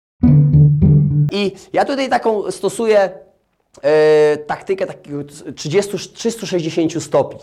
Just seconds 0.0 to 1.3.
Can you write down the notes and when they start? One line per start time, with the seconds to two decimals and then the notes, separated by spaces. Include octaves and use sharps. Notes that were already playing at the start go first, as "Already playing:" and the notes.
0.23 E2 D3 B3
0.52 E2 D3
0.82 E2 D3 G3
1.11 D3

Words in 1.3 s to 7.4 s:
I ja tutaj taką stosuję e, taktykę takiego 30, 360 stopni.